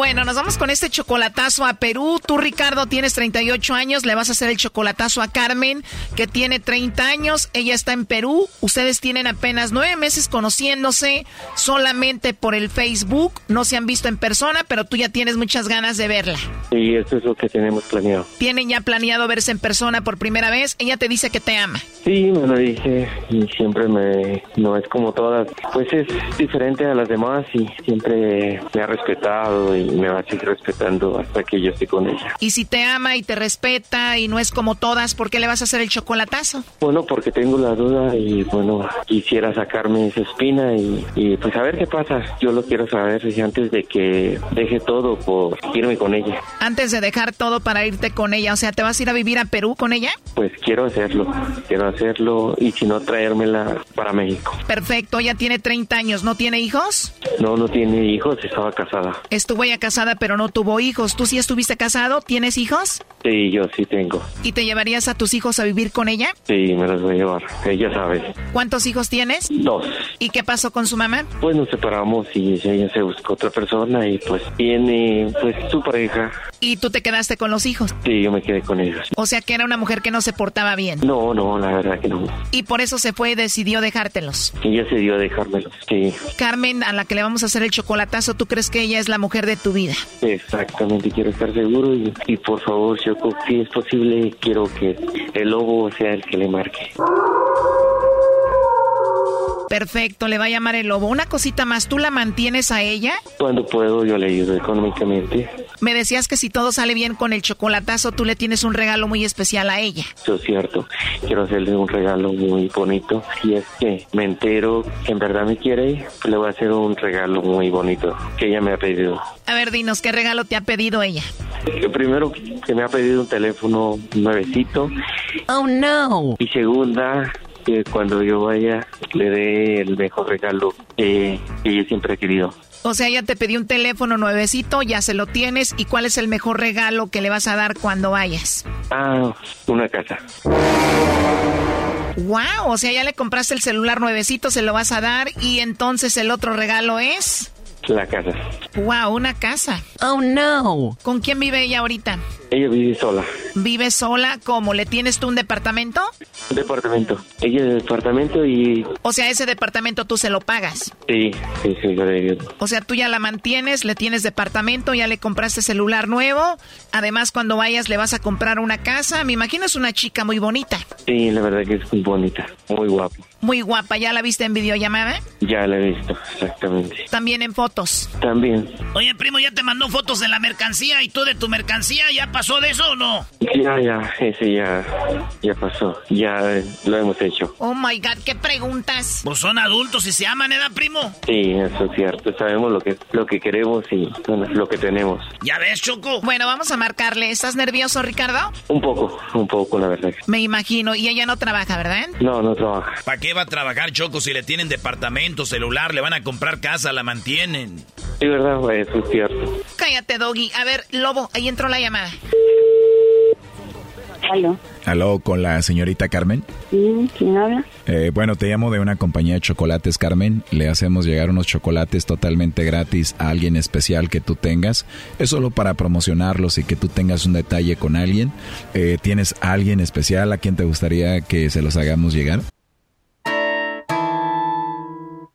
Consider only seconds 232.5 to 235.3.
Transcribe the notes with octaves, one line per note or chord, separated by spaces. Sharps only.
A3 D4 E4 A#5
D#3 E3 E4 A5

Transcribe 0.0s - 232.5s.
Bueno, nos vamos con este chocolatazo a Perú. Tú, Ricardo, tienes 38 años. Le vas a hacer el chocolatazo a Carmen, que tiene 30 años. Ella está en Perú. Ustedes tienen apenas nueve meses conociéndose solamente por el Facebook. No se han visto en persona, pero tú ya tienes muchas ganas de verla. Sí, eso es lo que tenemos planeado. ¿Tienen ya planeado verse en persona por primera vez? Ella te dice que te ama. Sí, me lo dije y siempre me... No es como todas. Pues es diferente a las demás y siempre me ha respetado y me va a seguir respetando hasta que yo esté con ella. Y si te ama y te respeta y no es como todas, ¿por qué le vas a hacer el chocolatazo? Bueno, porque tengo la duda y bueno, quisiera sacarme esa espina y, pues a ver qué pasa. Yo lo quiero saber antes de que deje todo por irme con ella. Antes de dejar todo para irte con ella, o sea, ¿te vas a ir a vivir a Perú con ella? Pues quiero hacerlo, quiero hacerlo y si no traérmela para México. Perfecto, ella tiene 30 años, ¿no tiene hijos? No, no tiene hijos, estaba casada. Estuvo ya casada pero no tuvo hijos. ¿Tú sí estuviste casado? ¿Tienes hijos? Sí, yo sí tengo. ¿Y te llevarías a tus hijos a vivir con ella? Sí, me los voy a llevar. Ella sabe. ¿Cuántos hijos tienes? Dos. ¿Y qué pasó con su mamá? Pues nos separamos y ella se buscó otra persona y pues tiene pues su pareja. ¿Y tú te quedaste con los hijos? Sí, yo me quedé con ellos. O sea que era una mujer que no se portaba bien. No, no, la verdad que no. Y por eso se fue y decidió dejártelos. Ella se dio a dejármelos, sí. Carmen, a la que le vamos a hacer el chocolatazo, ¿tú crees que ella es la mujer de tu vida? Exactamente, quiero estar seguro y, y por favor, Choco, si es posible, quiero que el lobo sea el que le marque. Perfecto, le va a llamar el lobo. Una cosita más, ¿tú la mantienes a ella? Cuando puedo, yo le ayudo económicamente. Me decías que si todo sale bien con el chocolatazo, tú le tienes un regalo muy especial a ella. Eso es cierto. Quiero hacerle un regalo muy bonito. Si es que me entero que en verdad me quiere, le voy a hacer un regalo muy bonito que ella me ha pedido. A ver, dinos, ¿qué regalo te ha pedido ella? Primero, que me ha pedido un teléfono nuevecito. Oh, no. Y segunda, que cuando yo vaya le dé el mejor regalo que ella siempre ha querido. O sea, ya te pedí un teléfono nuevecito, ya se lo tienes. ¿Y cuál es el mejor regalo que le vas a dar cuando vayas? Ah, una casa. Wow, o sea, ya le compraste el celular nuevecito, se lo vas a dar y entonces el otro regalo es... La casa. Wow, una casa. Oh no. ¿Con quién vive ella ahorita? Ella vive sola. ¿Vives sola? ¿Cómo? ¿Le tienes tú un departamento? Departamento. Ella es departamento y... O sea, ese departamento tú se lo pagas. Sí, sí, sí, O sea, tú ya la mantienes, le tienes departamento, ya le compraste celular nuevo. Además, cuando vayas le vas a comprar una casa. Me imagino es una chica muy bonita. Sí, la verdad que es muy bonita, muy guapa. Muy guapa, ¿ya la viste en videollamada? Ya la he visto, exactamente. También en fotos. También. Oye, primo, ya te mandó fotos de la mercancía y tú de tu mercancía, ¿ya pasó de eso o no? Ya, ya, ese ya, ya pasó, ya lo hemos hecho. Oh my God, ¿qué preguntas? Pues son adultos y se aman, ¿eh, primo? Sí, eso es cierto, sabemos lo que, lo que queremos y lo que tenemos. ¿Ya ves, Choco? Bueno, vamos a marcarle. ¿Estás nervioso, Ricardo? Un poco, un poco, la verdad. Me imagino, y ella no trabaja, ¿verdad? No, no trabaja. ¿Para qué va a trabajar, Choco, si le tienen departamento, celular, le van a comprar casa, la Sí, verdad, eso es cierto. Cállate, Doggy. A ver, Lobo, ahí entró la llamada. Aló. Aló, con la señorita Carmen. Sí, ¿quién habla? Eh, bueno, te llamo de una compañía de chocolates, Carmen. Le hacemos llegar unos chocolates totalmente gratis a alguien especial que tú tengas. Es solo para promocionarlos y que tú tengas un detalle con alguien. Eh, ¿Tienes alguien especial a quien te gustaría que se los hagamos llegar?